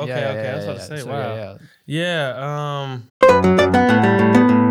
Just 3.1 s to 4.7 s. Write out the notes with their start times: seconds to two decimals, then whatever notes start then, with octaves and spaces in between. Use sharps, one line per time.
3.23 C5
3.28 F#2 B4
3.44 F#3
3.58 F#2 D5
3.74 B3 F#5
3.89 A2 F#5
4.03 G3
4.19 A2
4.35 B3
4.49 A2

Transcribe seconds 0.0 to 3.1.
Okay, Yeah, okay. yeah, I was about yeah, to say, So, wow. yeah, Yeah, um,